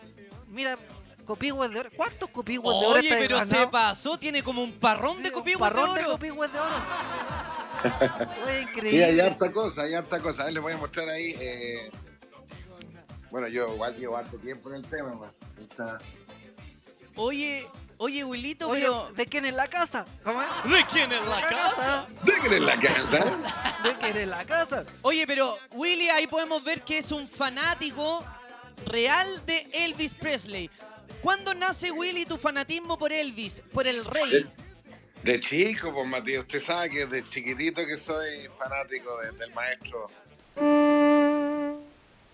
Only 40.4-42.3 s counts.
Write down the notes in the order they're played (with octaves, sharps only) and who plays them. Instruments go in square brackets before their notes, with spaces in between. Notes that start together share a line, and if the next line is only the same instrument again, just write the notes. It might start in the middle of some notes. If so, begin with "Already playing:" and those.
[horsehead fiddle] D4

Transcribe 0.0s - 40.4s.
Mira, copigües de oro. ¿Cuántos copigües de oro Oye, pero se ganando? pasó. Tiene como un parrón Sí, de un copigües de parrón de oro. copigües de oro. Oye, Sí, increíble. hay harta cosa, hay harta cosa. A ver, les voy a mostrar ahí. eh, Bueno, yo igual llevo harto tiempo en el tema. man. Está. Oye, oye, Wilito, Oye, pero... ¿de quién es la casa? ¿Cómo es? ¿De quién es la casa? Déjenle en la casa. ¿De quién es la casa? Oye, pero Willy, ahí podemos ver que es un fanático real de Elvis Presley. ¿Cuándo nace Willy tu fanatismo por Elvis, por el rey? De chico, pues Matías, usted sabe que desde chiquitito que soy fanático de- del maestro.